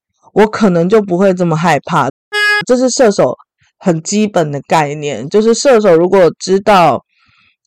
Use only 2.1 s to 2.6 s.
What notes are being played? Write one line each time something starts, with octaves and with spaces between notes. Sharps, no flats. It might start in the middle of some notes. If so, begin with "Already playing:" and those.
G#4